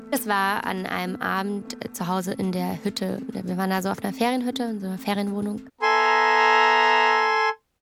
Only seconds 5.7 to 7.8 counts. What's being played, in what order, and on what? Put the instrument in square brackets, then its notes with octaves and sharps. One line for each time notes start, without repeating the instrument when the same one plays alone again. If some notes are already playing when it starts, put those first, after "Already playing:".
[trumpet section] B3 E5 A#5 [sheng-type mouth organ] A4 G#5 C6